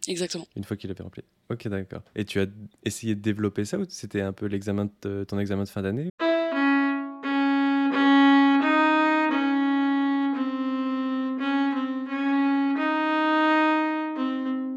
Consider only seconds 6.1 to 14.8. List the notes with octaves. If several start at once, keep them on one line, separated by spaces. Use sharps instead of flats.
E4
C#4
C#4
C#4
D#4
C#4
C4
C#4
C4
C#4
D#4
C4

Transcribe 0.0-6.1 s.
Exactement. Une fois qu'il avait rempli. Ok, d'accord. Et tu as essayé de développer ça ou c'était un peu l'examen de ton examen de fin d'année